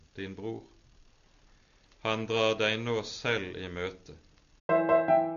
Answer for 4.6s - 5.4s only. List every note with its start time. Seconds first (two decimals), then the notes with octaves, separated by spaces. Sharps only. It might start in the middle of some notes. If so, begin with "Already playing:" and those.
4.69 E3 C5 E5
4.89 C5 E5
5.08 E3 E5 G5